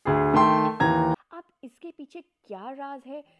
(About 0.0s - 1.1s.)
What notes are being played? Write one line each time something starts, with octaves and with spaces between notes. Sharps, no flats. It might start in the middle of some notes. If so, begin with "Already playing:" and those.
D2 G#4
D#3 A3 G5 C6
D#2 E3 A#5 G#6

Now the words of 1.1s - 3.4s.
अब इसके पीछे क्या राज है,